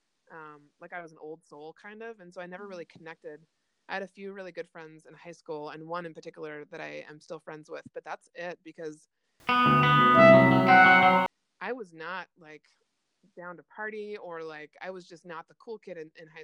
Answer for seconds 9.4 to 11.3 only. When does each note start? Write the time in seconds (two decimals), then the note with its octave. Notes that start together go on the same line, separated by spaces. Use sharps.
9.49 B3
9.66 D2
9.83 B3
10.00 D2
10.17 C2 E5
10.34 F#3
10.52 F#3
10.68 C4 F#5
10.86 F#3
11.03 F#3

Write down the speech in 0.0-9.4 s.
um, like I was an old soul kind of. And so I never really connected. I had a few really good friends in high school and one in particular that I am still friends with, but that's it because